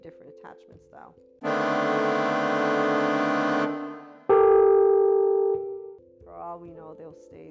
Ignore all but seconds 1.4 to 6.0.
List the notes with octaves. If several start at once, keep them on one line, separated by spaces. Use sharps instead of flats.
D3 D#3 A3 B3 C4 D4
G4 A4 A#4